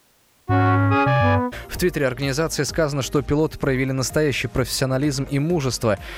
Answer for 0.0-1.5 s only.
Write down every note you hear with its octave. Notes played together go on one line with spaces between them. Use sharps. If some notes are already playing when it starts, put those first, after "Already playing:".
G#2 C#4 F#4
G#4 D#6
C3 D5 G#5
G2 B3